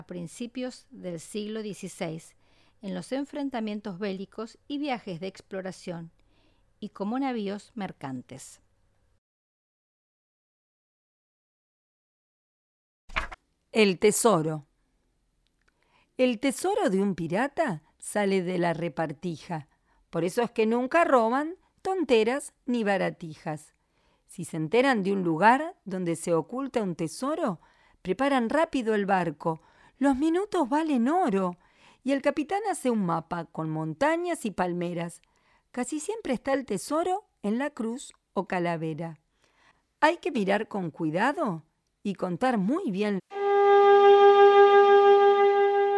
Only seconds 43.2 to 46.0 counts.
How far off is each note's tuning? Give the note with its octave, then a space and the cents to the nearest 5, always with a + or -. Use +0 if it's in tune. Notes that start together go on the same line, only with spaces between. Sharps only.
G4 +45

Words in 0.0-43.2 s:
principios del siglo XVI en los enfrentamientos bélicos y viajes de exploración y como navíos mercantes. El tesoro. El tesoro de un pirata sale de la repartija. Por eso es que nunca roban tonteras ni baratijas. Si se enteran de un lugar donde se oculta un tesoro, preparan rápido el barco. Los minutos valen oro. Y el capitán hace un mapa con montañas y palmeras. Casi siempre está el tesoro en la cruz o calavera. Hay que mirar con cuidado y contar muy bien